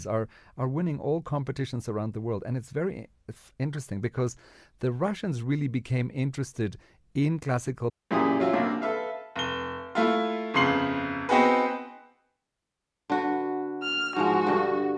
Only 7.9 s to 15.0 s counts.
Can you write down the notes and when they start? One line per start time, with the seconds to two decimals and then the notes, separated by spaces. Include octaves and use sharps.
8.11 F#2 A#2 E4 G4 G#4 D#6
8.40 F#3 C#4 F4 F#4 E5
8.53 C2 A#3 D4
8.82 A4 B4 E5 F5
9.36 F1 G7
9.95 A3 E4 F4
10.54 G1 F2 C#3 C6 C7 F#7
11.29 B3 C4 D#4 F#4 G#4 B4
13.10 D3 F#4 B4
13.83 F6
14.16 G#2 F3 G#3 F#4
14.47 G2 D3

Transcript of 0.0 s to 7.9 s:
are are winning all competitions around the world, and it's very interesting because the Russians really became interested in classical